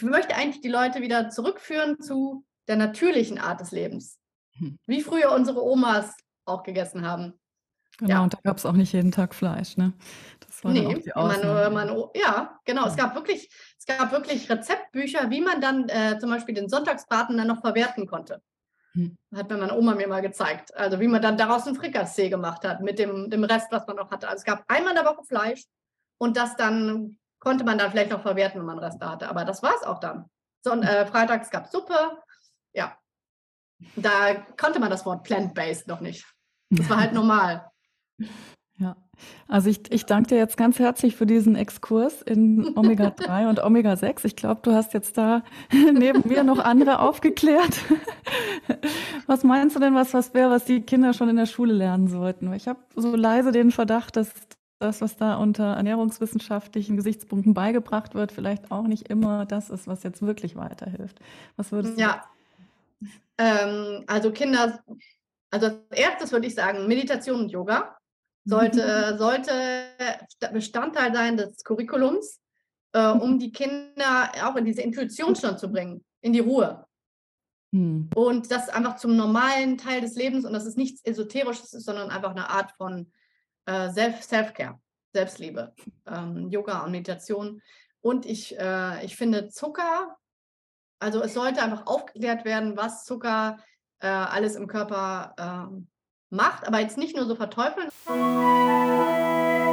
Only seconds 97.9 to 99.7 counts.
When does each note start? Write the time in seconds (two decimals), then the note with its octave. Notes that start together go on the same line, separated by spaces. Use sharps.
98.07 E3 B3 E4 C#6
98.37 B5
98.67 A5
98.97 E3 B3 E4 E5